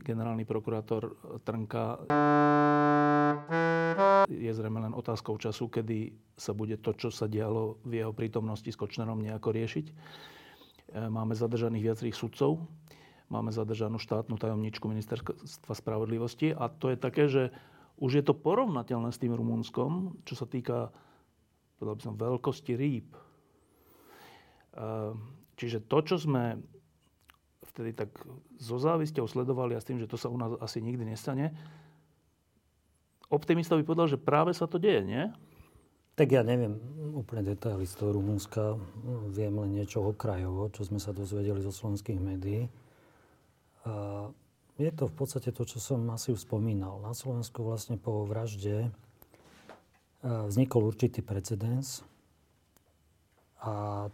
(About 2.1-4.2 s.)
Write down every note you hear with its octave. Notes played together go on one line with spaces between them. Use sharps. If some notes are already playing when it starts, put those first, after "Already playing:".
Already playing: D3
E3
G3